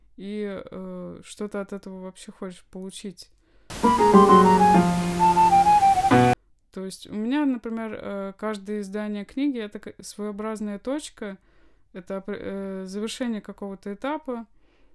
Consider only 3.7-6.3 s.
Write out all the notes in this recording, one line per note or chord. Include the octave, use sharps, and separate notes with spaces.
A#3 A#4 B5
G#3 G#4 A#5
G3 G4 C6
F#3 F#4 C6
A#5
G#5
F3 F4
A5
A5
G5
G#5
G5
F#5
G5
B2 B3 F#5